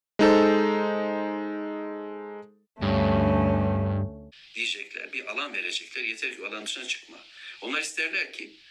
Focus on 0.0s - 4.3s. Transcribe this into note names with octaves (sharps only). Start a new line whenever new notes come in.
G#3 D#4 A4 C5
D2 G2 A3 C#4